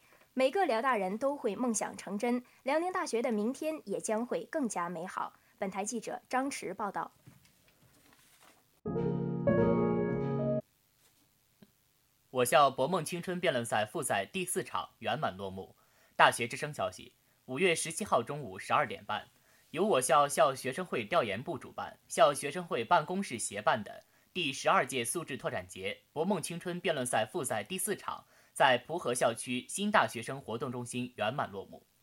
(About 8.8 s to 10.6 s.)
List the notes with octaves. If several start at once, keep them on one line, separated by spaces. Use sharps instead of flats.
C#3 F3 A#3 G#4
A#4
G#4
A#2 F3 G#3 C#5
A#4
G#4
G#4
C#3 A#3
D#5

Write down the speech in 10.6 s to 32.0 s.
我校博梦青春辩论赛复赛第四场圆满落幕。大学之声消息：五月十七号中午十二点半，由我校校学生会调研部主办、校学生会办公室协办的第十二届素质拓展节博梦青春辩论赛复赛第四场，在蒲河校区新大学生活动中心圆满落幕。